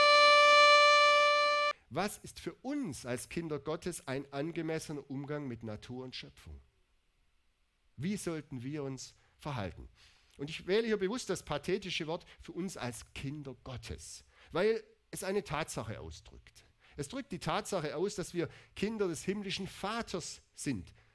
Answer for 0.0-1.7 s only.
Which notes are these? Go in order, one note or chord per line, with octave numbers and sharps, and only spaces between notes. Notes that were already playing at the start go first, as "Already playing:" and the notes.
Already playing: D5